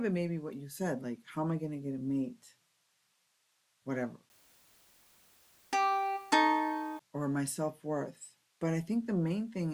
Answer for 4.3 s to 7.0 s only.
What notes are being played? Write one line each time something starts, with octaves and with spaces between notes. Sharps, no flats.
G4
D#4 A4 C#6